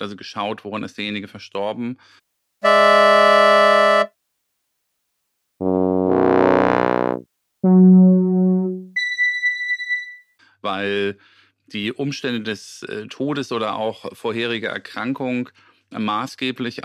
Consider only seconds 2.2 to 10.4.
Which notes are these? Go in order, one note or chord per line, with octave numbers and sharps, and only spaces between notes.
G#3 D5 E5
F#2
B1
F#3
B6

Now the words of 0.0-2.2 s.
also geschaut, woran ist derjenige verstorben,